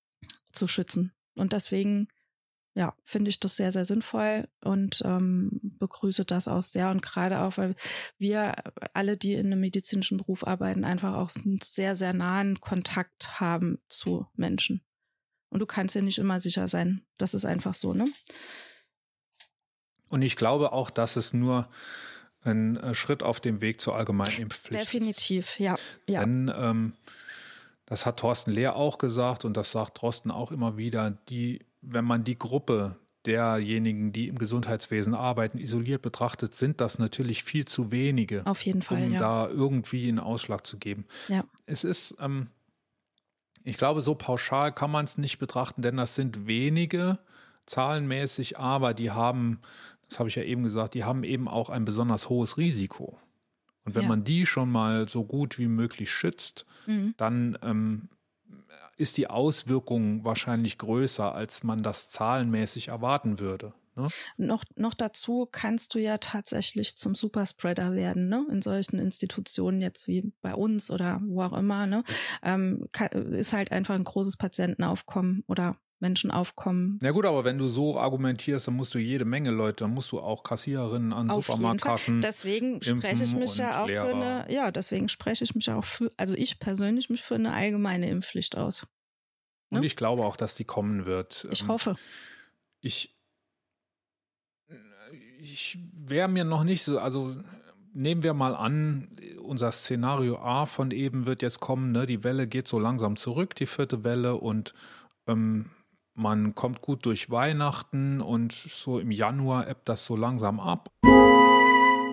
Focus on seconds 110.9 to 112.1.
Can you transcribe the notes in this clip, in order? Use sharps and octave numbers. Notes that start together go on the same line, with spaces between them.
A#3 C4 G#4 B5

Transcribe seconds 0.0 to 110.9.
zu schützen. Und deswegen, ja, finde ich das sehr, sehr sinnvoll und ähm, begrüße das auch sehr. Und gerade auch, weil wir alle, die in einem medizinischen Beruf arbeiten, einfach auch einen sehr, sehr nahen Kontakt haben zu Menschen. Und du kannst dir nicht immer sicher sein. Das ist einfach so, ne? Und ich glaube auch, dass es nur ein äh, Schritt auf dem Weg zur allgemeinen Impfpflicht Definitiv, ja. ja. Denn ähm, das hat Thorsten Lehr auch gesagt und das sagt Drosten auch immer wieder, die, wenn man die Gruppe derjenigen, die im Gesundheitswesen arbeiten, isoliert betrachtet, sind das natürlich viel zu wenige. Auf jeden Fall, um ja. da irgendwie einen Ausschlag zu geben. Ja. Es ist, ähm, ich glaube, so pauschal kann man es nicht betrachten, denn das sind wenige zahlenmäßig, aber die haben, das habe ich ja eben gesagt, die haben eben auch ein besonders hohes Risiko. Und wenn Ja. man die schon mal so gut wie möglich schützt, Mhm. dann ähm, ist die Auswirkung wahrscheinlich größer, als man das zahlenmäßig erwarten würde. Ne? Noch, noch dazu kannst du ja tatsächlich zum Superspreader werden, ne? In solchen Institutionen jetzt wie bei uns oder wo auch immer, ne? Ähm, ka- ist halt einfach ein großes Patientenaufkommen oder Menschenaufkommen. Na gut, aber wenn du so argumentierst, dann musst du jede Menge Leute, dann musst du auch Kassiererinnen an Auf. Supermarktkassen. Deswegen spreche ich mich ja und auch für Lehrer. eine, ja, deswegen spreche ich mich auch für, also ich persönlich mich für eine allgemeine Impfpflicht aus. Und ne? ich glaube auch, dass die kommen wird. Ich Ähm, hoffe. Ich, ich wäre mir noch nicht so, also nehmen wir mal an, unser Szenario A von eben wird jetzt kommen, ne, die Welle geht so langsam zurück, die vierte Welle und ähm, man kommt gut durch Weihnachten und so im Januar ebbt das so langsam ab.